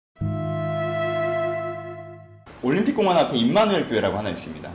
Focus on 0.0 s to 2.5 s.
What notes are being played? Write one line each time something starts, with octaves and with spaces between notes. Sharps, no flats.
G#2 D#3 F4 E5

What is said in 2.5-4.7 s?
올림픽 공원 앞에 임마누엘 교회라고 하나 있습니다.